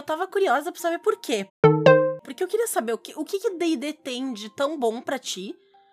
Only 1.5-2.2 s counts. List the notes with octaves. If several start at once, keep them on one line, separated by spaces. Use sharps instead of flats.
D#3 A4
D#3 C5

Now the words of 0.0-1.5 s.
tava curiosa pra saber por quê.